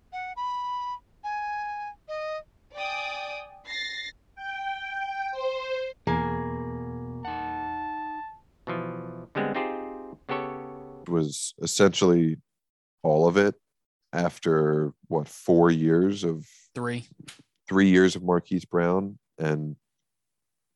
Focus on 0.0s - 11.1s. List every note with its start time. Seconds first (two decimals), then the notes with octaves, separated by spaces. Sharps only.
0.13 F#5
0.36 B5
1.24 G#5
2.08 D#5
2.76 D5 G5 G#5 D#6 D7
3.68 A6 A#6 C7
4.35 G5
5.31 C5
6.07 E2 B2 A#3 G#4
7.25 D#4 F#5 A5
8.67 B2 E3 F3
9.35 D3 G3 G#3 B3 C4
9.55 C4 D#4 F4 G4 G#4 C5
10.29 C#3 B3 G4 A4 C#5